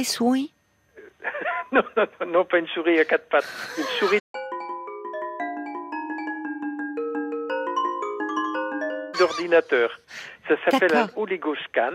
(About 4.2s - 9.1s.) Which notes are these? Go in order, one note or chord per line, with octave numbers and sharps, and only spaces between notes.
C5 G#5
F4
G#5
F4
G#4
F4
D#5
F4
D4 F5
D4
G#5
F4
D#4 A#5
D#4
G#5
D#4
D4
D4
D4
A#4
D4
A#4
C5 A#5
F4
C6
F4
G#4 D#6
D#4
D6
D#4 C6
D6
C5 A#5
D4
D#5
C5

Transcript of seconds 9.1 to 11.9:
d'ordinateur. Ça s'appelle un oligoscan.